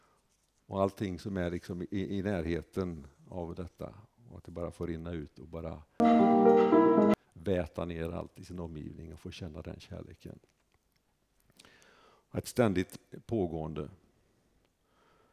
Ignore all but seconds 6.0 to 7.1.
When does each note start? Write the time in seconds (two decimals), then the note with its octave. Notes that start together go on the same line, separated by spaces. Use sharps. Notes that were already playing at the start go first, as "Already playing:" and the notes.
Already playing: A#3 D#4
6.19 G3
6.45 A#4
6.72 E4
6.97 G#3